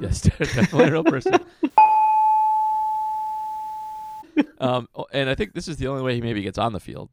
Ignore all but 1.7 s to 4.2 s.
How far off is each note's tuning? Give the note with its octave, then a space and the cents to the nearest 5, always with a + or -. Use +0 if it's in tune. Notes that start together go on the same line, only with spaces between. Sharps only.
A5 -30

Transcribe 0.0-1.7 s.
Yes, definitely a real person.